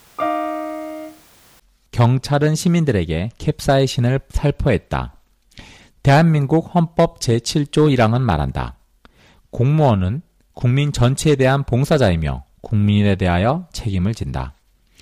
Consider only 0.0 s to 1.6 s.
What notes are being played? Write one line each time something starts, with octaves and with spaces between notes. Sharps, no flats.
D#4 F5 D6